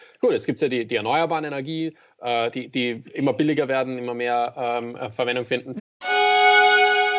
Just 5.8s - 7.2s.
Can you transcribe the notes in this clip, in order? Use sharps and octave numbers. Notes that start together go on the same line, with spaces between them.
G#4 F#5